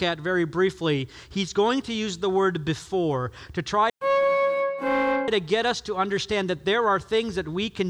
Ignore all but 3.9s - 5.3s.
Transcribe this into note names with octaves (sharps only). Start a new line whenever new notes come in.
C#5
C#4 C5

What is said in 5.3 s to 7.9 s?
to get us to understand that there are things that we can